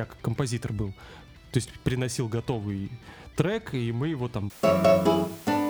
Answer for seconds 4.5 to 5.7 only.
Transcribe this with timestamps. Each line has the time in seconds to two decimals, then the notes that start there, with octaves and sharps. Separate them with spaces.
4.63 F#2 E3 C#5 E5
4.84 C#5 E5
5.05 E4 G#4
5.47 B3 D4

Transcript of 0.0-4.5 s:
как композитор был, то есть приносил готовый трек, и мы его там